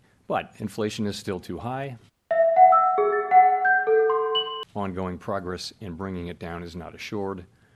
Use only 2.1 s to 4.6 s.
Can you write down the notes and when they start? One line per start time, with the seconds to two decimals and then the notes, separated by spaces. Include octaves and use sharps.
2.31 E5
2.56 F#5
2.72 E6
2.98 G#4
3.12 A6
3.31 F#5
3.65 G6
3.87 A4
4.10 C6
4.35 F#7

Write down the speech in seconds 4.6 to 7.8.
Ongoing progress in bringing it down is not assured